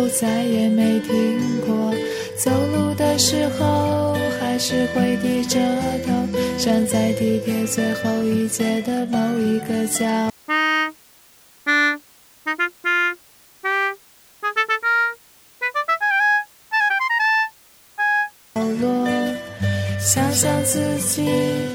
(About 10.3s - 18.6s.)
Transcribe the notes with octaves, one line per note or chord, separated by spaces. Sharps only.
D#4
D4
D#4
F4
F4
G4
G#4
A4
A4
A#4
B4
D5
E5
G#5
G5
G#5
A5
G#5
G5
C6
A#5
A5
G#5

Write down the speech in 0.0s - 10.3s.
再也没听过。走路的时候还是会低着头，站在地铁最后一节的某一个角